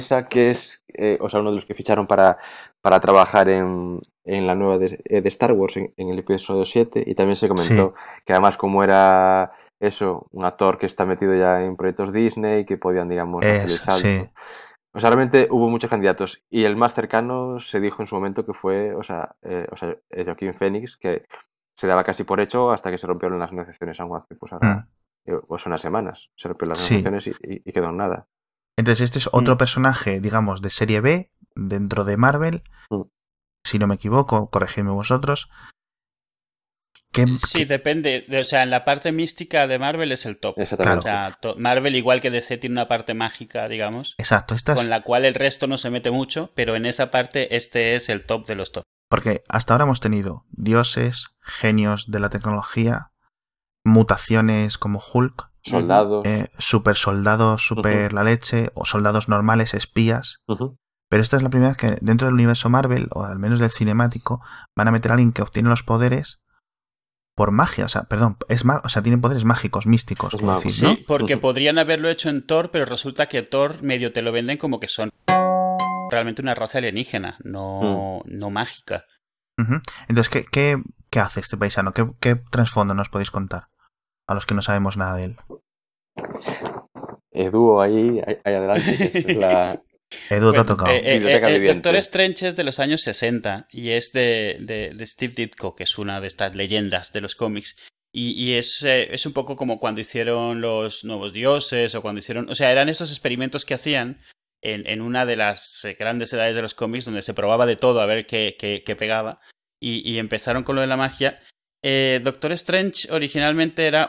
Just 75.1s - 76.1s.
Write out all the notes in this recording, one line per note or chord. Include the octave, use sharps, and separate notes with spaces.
F#3
C6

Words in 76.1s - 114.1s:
realmente una raza alienígena, no, mm. no mágica. Entonces, ¿qué, qué, qué hace este paisano? ¿Qué, ¿Qué, trasfondo nos podéis contar? A los que no sabemos nada de él. Edu, ahí, ahí adelante, es la, Edu te ha tocado. Eh, eh, eh Doctor Strange es de los años 60 y es de, de, de, Steve Ditko, que es una de estas leyendas de los cómics. Y, es, eh, es, un poco como cuando hicieron los nuevos dioses o cuando hicieron... O sea, eran esos experimentos que hacían en, en una de las eh, grandes edades de los cómics donde se probaba de todo a ver qué, qué, pegaba. Y, empezaron con lo de la magia. Eh, Doctor Strange originalmente era